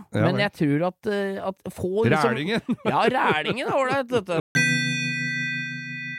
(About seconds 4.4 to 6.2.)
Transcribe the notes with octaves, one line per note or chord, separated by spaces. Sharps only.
C#3 E3 B3 G6 B6 D#7